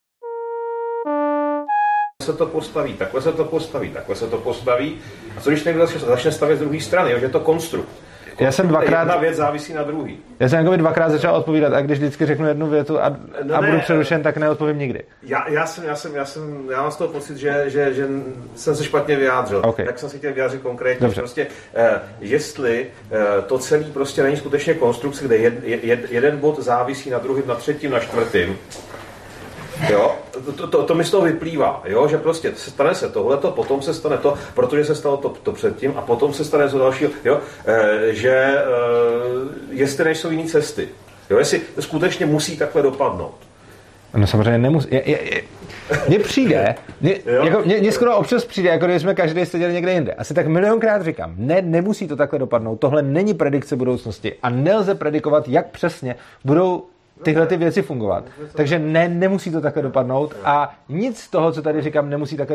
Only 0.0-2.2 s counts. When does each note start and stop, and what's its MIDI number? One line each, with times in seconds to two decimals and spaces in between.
0.24 1.03 70
1.05 1.63 62
1.68 2.05 80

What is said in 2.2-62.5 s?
se to postaví, takhle se to postaví, takhle se to postaví. A co když někdo začne stavět z druhé strany, jo, že je to konstrukt já jsem dvakrát... Jedna věc závisí na druhý. Já jsem jako dvakrát začal odpovídat a když vždycky řeknu jednu větu a, no a ne, budu přerušen, tak neodpovím nikdy. Já, já, jsem, já, jsem, já, jsem, já mám z toho pocit, že, že, že jsem se špatně vyjádřil. Okay. Tak jsem si chtěl vyjádřit konkrétně. Dobře. Prostě, eh, jestli eh, to celé prostě není skutečně konstrukce, kde jed, jed, jeden bod závisí na druhém, na třetím, na čtvrtým, Jo? To, to, to mi z toho vyplývá, jo? že prostě stane se tohleto, potom se stane to, protože se stalo to, to předtím a potom se stane to dalšího, jo? E, že e, jestli nejsou jiné cesty. Jo? Jestli to skutečně musí takhle dopadnout. No samozřejmě nemusí. Je, je, je. Mně přijde, mně, jako, mně, mně skoro občas přijde, jako kdyby jsme každý seděli někde jinde. Asi tak milionkrát říkám, ne, nemusí to takhle dopadnout. Tohle není predikce budoucnosti a nelze predikovat, jak přesně budou tyhle ty věci fungovat. Takže ne, nemusí to takhle dopadnout a nic z toho, co tady říkám, nemusí takhle